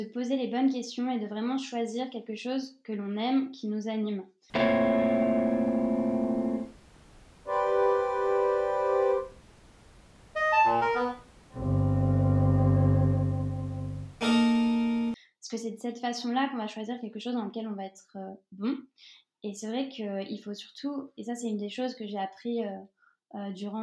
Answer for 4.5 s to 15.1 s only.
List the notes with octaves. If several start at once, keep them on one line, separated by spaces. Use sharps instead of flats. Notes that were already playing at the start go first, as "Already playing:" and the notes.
A3 A#3 C4 E4 F4 C#5
G4 B4 C5 D5
D#5
A5
A#2
A#4
B3
G1 C4
A#3 D#4 A4 A#4 D#5